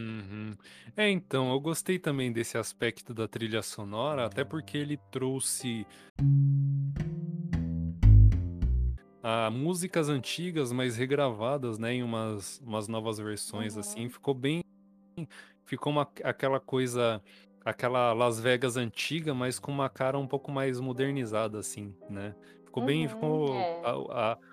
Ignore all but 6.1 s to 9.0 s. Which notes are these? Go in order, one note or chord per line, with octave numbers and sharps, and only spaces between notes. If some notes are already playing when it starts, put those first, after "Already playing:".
C#3
D#3 F3
E2
G#1
F2
B1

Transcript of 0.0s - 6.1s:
Uhum. É, então, eu gostei também desse aspecto da trilha sonora, até porque ele trouxe